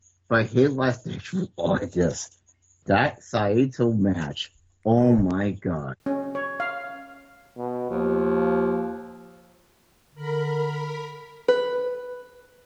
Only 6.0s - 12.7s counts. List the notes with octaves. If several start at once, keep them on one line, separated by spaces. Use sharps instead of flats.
C#4
C#5
F5
B2
D#2 F3
D3 A#4 B5
B4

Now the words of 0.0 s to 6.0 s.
but his last match was gorgeous. That Sato match. Oh my god.